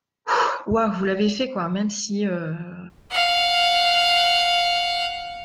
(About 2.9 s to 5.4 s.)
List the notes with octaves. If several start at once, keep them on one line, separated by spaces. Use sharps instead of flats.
F5 F#5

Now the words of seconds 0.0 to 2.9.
Waouh, vous l'avez fait, quoi. Même si. Euh,